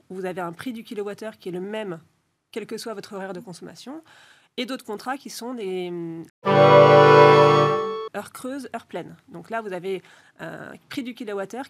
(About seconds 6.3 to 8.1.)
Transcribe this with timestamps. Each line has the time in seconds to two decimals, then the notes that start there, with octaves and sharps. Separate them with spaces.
6.46 A#2 D3 G3 A4 B4 C#6